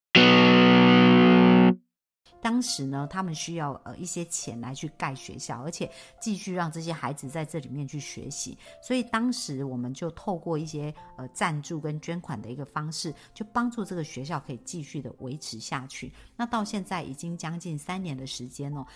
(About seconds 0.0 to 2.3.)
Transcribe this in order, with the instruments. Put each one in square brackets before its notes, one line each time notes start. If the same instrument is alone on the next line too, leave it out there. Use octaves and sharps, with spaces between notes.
[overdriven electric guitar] F#3 B3